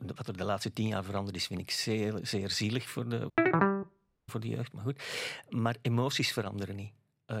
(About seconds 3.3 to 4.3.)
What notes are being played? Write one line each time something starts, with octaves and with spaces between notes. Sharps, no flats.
E4
F#4
E3
G3